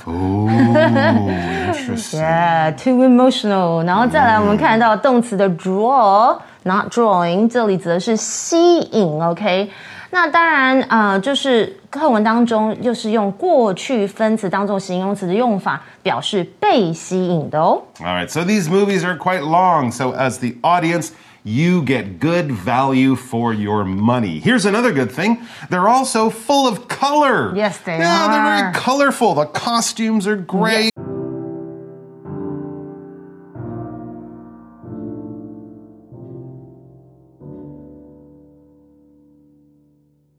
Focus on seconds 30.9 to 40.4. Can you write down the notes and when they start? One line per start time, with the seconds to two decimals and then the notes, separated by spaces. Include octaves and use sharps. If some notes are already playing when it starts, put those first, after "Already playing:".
30.96 E2 C3 E3 G3
32.25 F2 D3 G3
33.55 B1 A#2 F3
34.83 B1 A2 F3 A3 D4
36.11 C2 C3 F3
37.40 D2 D3 F#3 B3 D4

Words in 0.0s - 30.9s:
Oh, interesting. Yeah, too emotional. 然后再来，我们看到动词的 draw，not drawing，这里指的是吸引。OK，那当然，呃，就是课文当中又是用过去分词当做形容词的用法，表示被吸引的哦。All right, so these movies are quite long. So, as the audience, you get good value for your money. Here's another good thing they're also full of color. Yes, they are. yeah, they're very colorful. The costumes are great.